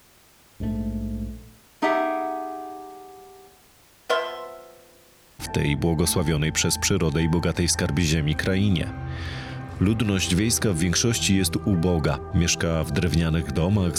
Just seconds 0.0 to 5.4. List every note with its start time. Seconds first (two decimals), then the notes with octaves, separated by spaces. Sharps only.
0.60 A#1 G#2 C#3 A3
1.82 B3 D#4 G4 G#4 E5 F#5
4.09 F3 B3 E5 C6